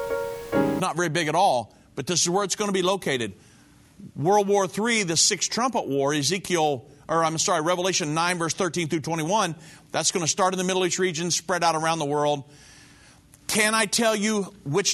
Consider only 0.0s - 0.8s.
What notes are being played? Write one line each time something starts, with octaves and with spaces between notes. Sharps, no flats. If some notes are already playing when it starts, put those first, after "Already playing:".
Already playing: A#4 C#5
A#4 C#5
G#2 D#3 G3 C#4 G#4 A#4 C#5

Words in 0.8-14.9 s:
not very big at all, but this is where it's going to be located. World War III, the Sixth Trumpet War, Ezekiel, or I'm sorry, Revelation 9, verse 13 through 21, that's going to start in the Middle East region, spread out around the world. Can I tell you which